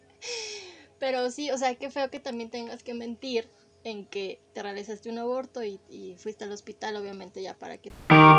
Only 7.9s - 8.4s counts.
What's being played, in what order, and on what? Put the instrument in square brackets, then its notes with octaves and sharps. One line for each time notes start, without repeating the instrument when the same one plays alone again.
[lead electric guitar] D#3 [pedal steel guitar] G4 A#4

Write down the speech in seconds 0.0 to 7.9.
pero sí, o sea, qué feo que también tengas que mentir en que te realizaste un aborto y, y fuiste al hospital, obviamente, ya para que